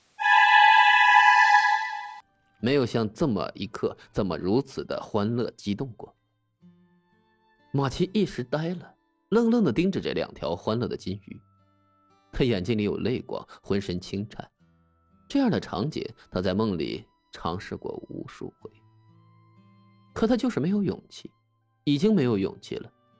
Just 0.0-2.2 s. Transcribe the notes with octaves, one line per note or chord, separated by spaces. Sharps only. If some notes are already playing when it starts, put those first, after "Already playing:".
G#5 A5 B5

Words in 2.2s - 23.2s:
没有像这么一刻这么如此的欢乐激动过。马奇一时呆了，愣愣的盯着这两条欢乐的金鱼，他眼睛里有泪光，浑身轻颤。这样的场景，他在梦里。尝试过无数回，可他就是没有勇气，已经没有勇气了。